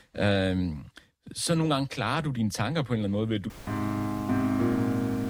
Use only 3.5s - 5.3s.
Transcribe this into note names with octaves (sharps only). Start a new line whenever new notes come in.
G#2 C3
G#2 C3
A#2
A#2